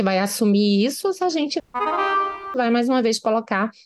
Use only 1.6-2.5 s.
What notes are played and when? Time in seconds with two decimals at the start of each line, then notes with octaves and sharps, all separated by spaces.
1.74 B3
1.80 G#4
1.86 D#4
1.92 F4
1.97 G4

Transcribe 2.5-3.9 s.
vai, mais uma vez, colocar